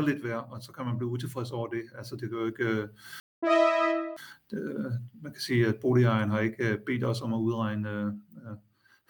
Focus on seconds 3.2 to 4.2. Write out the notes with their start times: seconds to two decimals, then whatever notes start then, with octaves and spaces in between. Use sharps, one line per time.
3.42 E4
3.46 D#5
3.50 E5